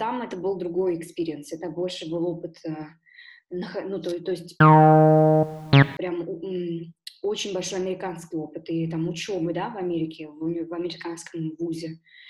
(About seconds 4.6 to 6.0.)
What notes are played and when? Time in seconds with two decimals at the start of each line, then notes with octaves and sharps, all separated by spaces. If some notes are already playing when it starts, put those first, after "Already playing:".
Already playing: D#3
5.73 C#3